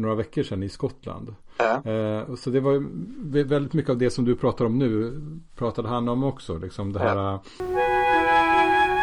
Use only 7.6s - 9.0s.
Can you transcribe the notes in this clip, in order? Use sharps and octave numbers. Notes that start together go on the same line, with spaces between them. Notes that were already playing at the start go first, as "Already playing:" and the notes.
Already playing: F#4
B4 G#5
E4
F#4